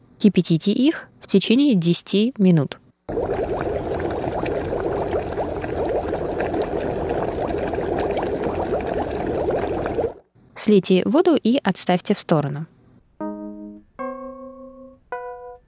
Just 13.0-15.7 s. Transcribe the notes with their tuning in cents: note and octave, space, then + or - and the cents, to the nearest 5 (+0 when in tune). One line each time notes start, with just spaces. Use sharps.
G#3 +0 D#4 +0
B3 +40 C5 +35 C#6 -10
B4 +0 F#5 -40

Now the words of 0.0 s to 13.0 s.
кипятите их в течение 10 минут. Слейте воду и отставьте в сторону.